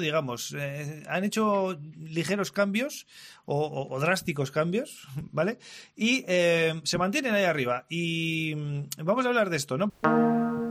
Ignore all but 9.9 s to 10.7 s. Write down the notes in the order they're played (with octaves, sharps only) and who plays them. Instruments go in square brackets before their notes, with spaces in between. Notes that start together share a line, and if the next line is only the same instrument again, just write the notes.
[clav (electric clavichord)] D#3 [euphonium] A#3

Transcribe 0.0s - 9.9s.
Digamos, eh, han hecho ligeros cambios o, drásticos cambios, ¿vale? Y eh, se mantienen ahí arriba. Y mm, vamos a hablar de esto, ¿no?